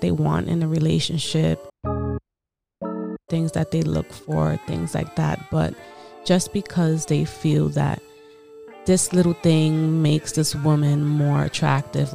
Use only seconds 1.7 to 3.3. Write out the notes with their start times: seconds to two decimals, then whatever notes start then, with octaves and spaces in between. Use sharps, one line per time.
1.84 E2 B2 G#3 C#4 G#4
2.82 F#3 A3 D#4 A4